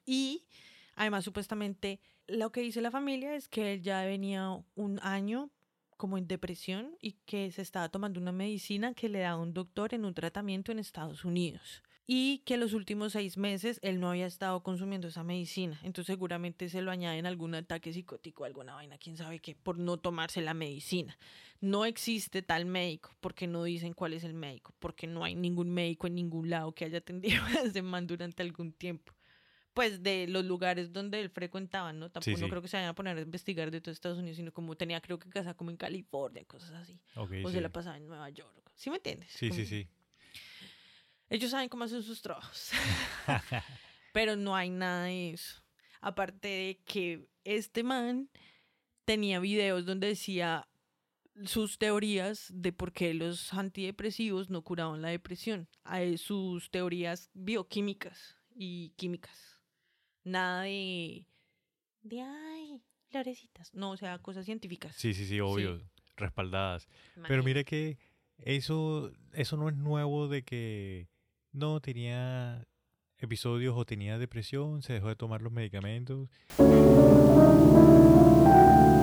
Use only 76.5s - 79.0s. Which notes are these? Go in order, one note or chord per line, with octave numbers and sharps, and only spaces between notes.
D2 C#4 C#5
C3
D4 D5
G#3
E5
E3 D#4 D#5
D2
E4 E5
C3
G#3 F4 F5
E3
G5
F#4 F#5
D2